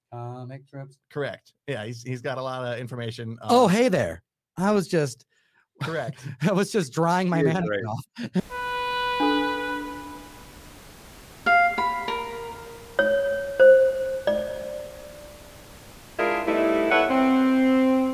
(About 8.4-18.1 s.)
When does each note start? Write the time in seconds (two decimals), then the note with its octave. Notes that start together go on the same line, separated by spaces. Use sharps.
8.52 B4
9.20 D4 A4
11.46 F5
11.78 B5
12.08 A#4
12.99 C#5
13.60 C5
14.27 D5
16.19 G#3 D4 E4 F4 G#4 A#4
16.47 G3 A3 B3 D#4 E4
16.91 A4 B4 C#5 E5 F#5
17.10 C4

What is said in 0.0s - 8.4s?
Comic trips. Correct. Yeah, he's he's got a lot of information. Oh, um, hey there. I was just correct. I was just drying my You're man great. off.